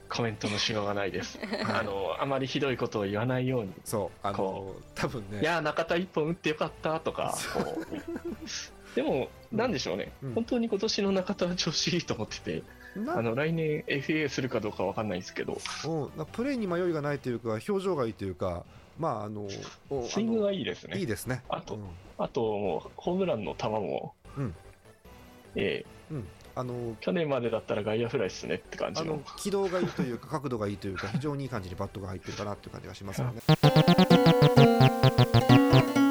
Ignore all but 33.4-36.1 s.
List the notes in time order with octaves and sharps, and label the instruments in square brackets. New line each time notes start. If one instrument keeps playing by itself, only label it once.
[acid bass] D#3
[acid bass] D3 [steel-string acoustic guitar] C4 D4
[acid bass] D#3
F3
F#3
[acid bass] F3 [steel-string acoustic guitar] B3 C#4
[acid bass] E3
D3
[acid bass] C#3 [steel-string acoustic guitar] A#3 C4
[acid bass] C3
C3
B2
A#2
[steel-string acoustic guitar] C4
[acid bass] B2 [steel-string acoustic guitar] B3 C#4
[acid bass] C3 [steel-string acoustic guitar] E4
[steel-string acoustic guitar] D#4
D4
C#4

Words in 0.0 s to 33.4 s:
コメントのしようがないです。あの、あまりひどいことを言わないように。そう、あのこ多分ね、いやー、中田一本打ってよかったとか。でも、なんでしょうね、うん本当に今年の中田は調子いいと思ってて、なあの来年 FA するかどうかわかんないですけど、うん、なプレーに迷いがないというか、表情がいいというか、まあ、あの、おスイングあがいいですね。のいいですね。あとうんあと、もう、ホームランの球も、うんええうんあの、去年までだったら外野フライっすねって感じのあの、軌道がいいというか、 角度がいいというか、非常にいい感じにバットが入ってるかなっていう感じがしますよね。